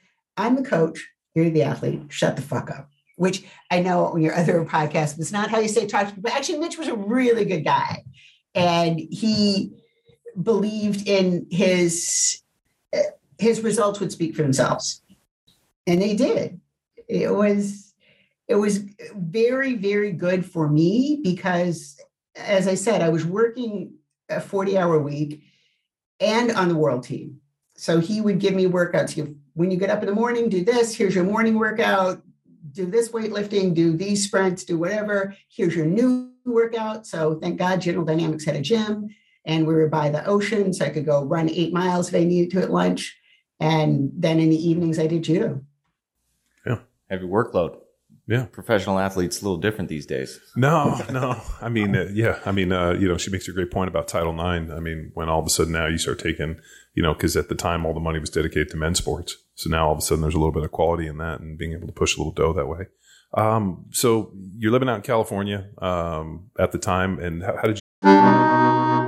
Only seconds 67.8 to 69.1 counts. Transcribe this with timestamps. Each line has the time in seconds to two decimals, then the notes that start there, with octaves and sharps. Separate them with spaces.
68.04 G3 D4
68.17 B2
68.25 D#4
68.32 B2
68.46 B2
68.60 B2
68.73 B2
68.87 B2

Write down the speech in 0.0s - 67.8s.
I'm the coach, you're the athlete, shut the fuck up. Which I know on your other podcast was not how you say talk to people. Actually, Mitch was a really good guy. And he believed in his his results would speak for themselves. And they did. It was it was very, very good for me because as I said, I was working a 40 hour week and on the world team. So he would give me workouts. When you get up in the morning, do this. Here's your morning workout. Do this weightlifting, do these sprints, do whatever. Here's your new workout. So thank God General Dynamics had a gym and we were by the ocean. So I could go run eight miles if I needed to at lunch. And then in the evenings, I did judo. Yeah. Heavy workload. Yeah. Professional athletes a little different these days. No, no. I mean, uh, yeah. I mean, uh, you know, she makes a great point about Title IX. I mean, when all of a sudden now you start taking, you know, because at the time all the money was dedicated to men's sports. So now all of a sudden there's a little bit of quality in that and being able to push a little dough that way. Um, so you're living out in California um, at the time, and how, how, did